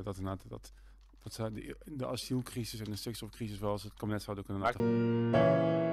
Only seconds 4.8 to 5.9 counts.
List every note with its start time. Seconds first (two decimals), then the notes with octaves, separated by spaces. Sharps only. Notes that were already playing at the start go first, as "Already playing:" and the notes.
Already playing: A#2 F#3 A#4
5.33 C#3 E3 C#5 E5